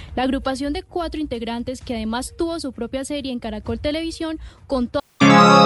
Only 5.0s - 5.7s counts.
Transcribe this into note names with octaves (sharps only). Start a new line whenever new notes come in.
C#3 F3 G#3 C#4 D6
E6
D#6
E6